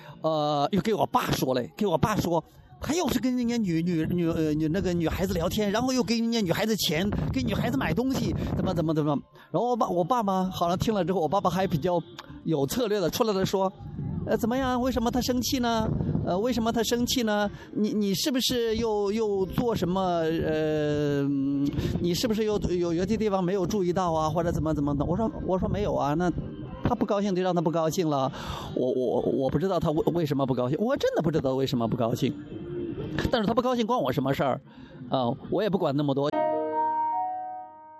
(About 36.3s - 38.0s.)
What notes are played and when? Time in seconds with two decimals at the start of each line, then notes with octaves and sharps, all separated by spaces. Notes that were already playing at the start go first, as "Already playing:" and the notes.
36.32 D#4 F5
36.52 A#4
36.72 A#5
36.93 A#5
37.12 F#5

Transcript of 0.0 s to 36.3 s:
呃又给我爸说嘞，给我爸说。他又是跟人家女女女女那个女孩子聊天，然后又给人家女孩子钱，给女孩子买东西，怎么怎么怎么。然后我爸我爸爸好像听了之后，我爸爸还比较有策略的出来了说，呃怎么样？为什么他生气呢？呃为什么他生气呢？你你是不是又又做什么？呃你是不是又有有些地方没有注意到啊？或者怎么怎么的？我说我说没有啊。那他不高兴就让他不高兴了。我我我不知道他为为什么不高兴，我真的不知道为什么不高兴。但是他不高兴关我什么事儿？啊，我也不管那么多。